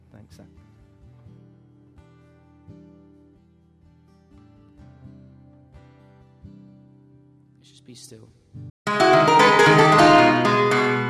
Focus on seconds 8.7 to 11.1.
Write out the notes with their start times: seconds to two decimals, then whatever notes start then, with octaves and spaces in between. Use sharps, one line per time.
8.87 G#3
9.00 E4 F#4
9.13 D#3
9.27 A#4
9.39 G#3 A4 B4
9.59 G#4 A#4
9.66 D#3
9.78 G4 A4
9.92 G#3
9.98 D#4 F4
10.18 B2
10.45 G#3
10.71 B2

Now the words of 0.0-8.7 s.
Thanks, Zach. Let's just be still